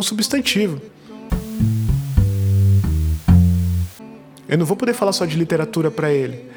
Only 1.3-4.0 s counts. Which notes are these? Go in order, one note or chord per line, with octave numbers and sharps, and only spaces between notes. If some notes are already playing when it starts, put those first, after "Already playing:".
A3
A2
C#3
G2
D#2
F2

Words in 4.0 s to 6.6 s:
Eu não vou poder falar só de literatura para ele.